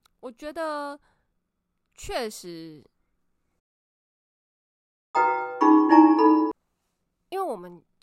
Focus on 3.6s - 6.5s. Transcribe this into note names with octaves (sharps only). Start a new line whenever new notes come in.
F#4 B4 D#5 G5 A#5 D#6
C#4 D#4 F4 G#4 B5 C#6
D#4 E4 D5 G#5 A#5 C#6
D#4 A4 B5